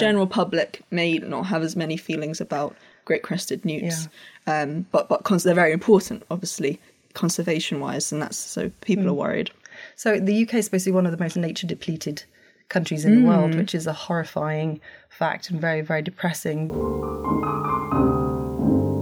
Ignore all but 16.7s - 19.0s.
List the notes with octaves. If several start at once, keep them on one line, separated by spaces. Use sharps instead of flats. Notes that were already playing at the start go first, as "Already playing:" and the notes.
Already playing: D2 D3 G3 A#3
C6
D6
D3 G#3 D#4 C6
D#6
D6
D6
C6
D2 C3 G3 D#6
G2 D3 G#3 C4 D#4